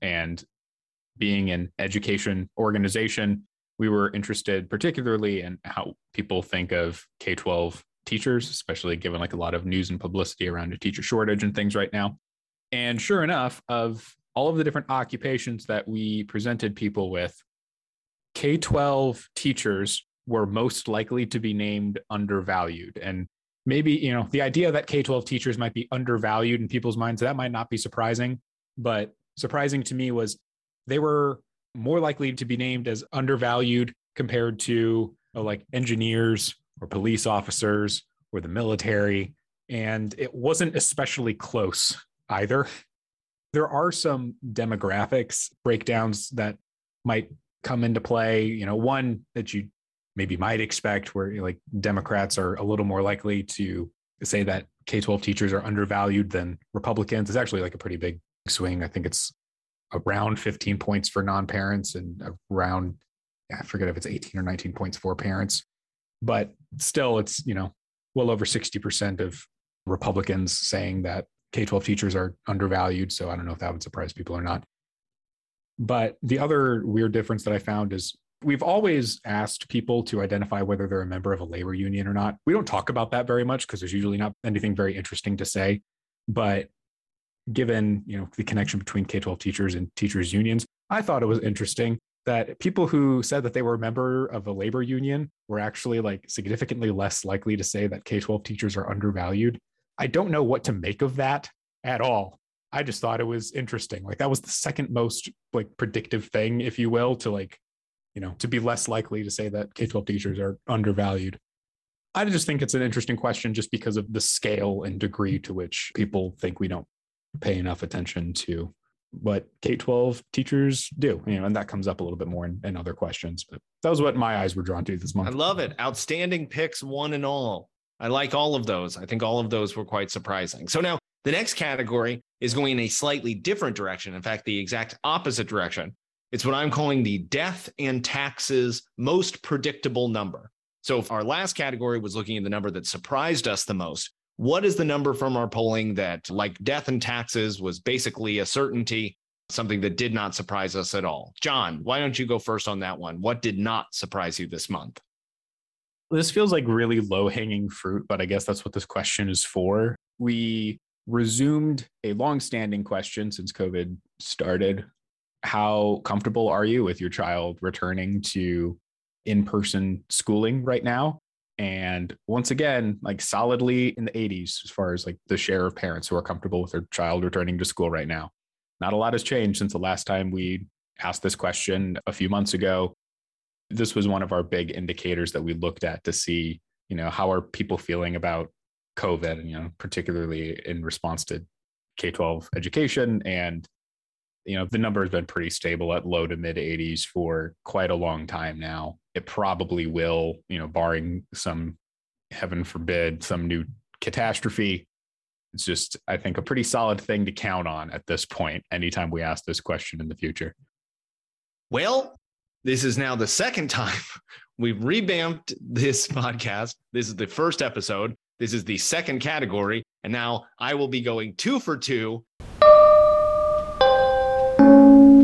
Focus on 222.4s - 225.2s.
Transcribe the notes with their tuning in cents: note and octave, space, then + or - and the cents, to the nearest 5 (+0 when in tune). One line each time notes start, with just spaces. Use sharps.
D#5 -45 D6 +0
C5 +0 G5 +10
A3 +0 C#4 +0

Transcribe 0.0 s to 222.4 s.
And being an education organization, we were interested particularly in how people think of K 12 teachers, especially given like a lot of news and publicity around a teacher shortage and things right now. And sure enough, of all of the different occupations that we presented people with, K 12 teachers were most likely to be named undervalued. And maybe, you know, the idea that K 12 teachers might be undervalued in people's minds, that might not be surprising. But surprising to me was they were more likely to be named as undervalued compared to like engineers or police officers or the military. And it wasn't especially close either. There are some demographics breakdowns that might come into play. You know, one that you maybe might expect where like Democrats are a little more likely to say that K 12 teachers are undervalued than Republicans is actually like a pretty big swing. I think it's around 15 points for non parents and around, I forget if it's 18 or 19 points for parents. But still, it's, you know, well over 60% of Republicans saying that K 12 teachers are undervalued. So I don't know if that would surprise people or not. But the other weird difference that I found is we've always asked people to identify whether they're a member of a labor union or not. We don't talk about that very much because there's usually not anything very interesting to say. But given you know the connection between K-12 teachers and teachers unions, I thought it was interesting that people who said that they were a member of a labor union were actually like significantly less likely to say that K-12 teachers are undervalued. I don't know what to make of that at all. I just thought it was interesting. Like that was the second most like predictive thing, if you will, to like, you know, to be less likely to say that K 12 teachers are undervalued. I just think it's an interesting question just because of the scale and degree to which people think we don't pay enough attention to what K 12 teachers do, you know, and that comes up a little bit more in, in other questions. But that was what my eyes were drawn to this month. I love it. Outstanding picks, one and all. I like all of those. I think all of those were quite surprising. So now the next category is going in a slightly different direction. In fact, the exact opposite direction. It's what I'm calling the death and taxes most predictable number. So, if our last category was looking at the number that surprised us the most, what is the number from our polling that, like death and taxes, was basically a certainty, something that did not surprise us at all? John, why don't you go first on that one? What did not surprise you this month? This feels like really low hanging fruit, but I guess that's what this question is for. We resumed a long-standing question since COVID started. How comfortable are you with your child returning to in-person schooling right now? And once again, like solidly in the 80s as far as like the share of parents who are comfortable with their child returning to school right now. Not a lot has changed since the last time we asked this question a few months ago. This was one of our big indicators that we looked at to see, you know, how are people feeling about COVID, and, you know, particularly in response to K 12 education. And, you know, the number has been pretty stable at low to mid 80s for quite a long time now. It probably will, you know, barring some, heaven forbid, some new catastrophe. It's just, I think, a pretty solid thing to count on at this point, anytime we ask this question in the future. Well, this is now the second time we've revamped this podcast. This is the first episode. This is the second category. And now I will be going two for two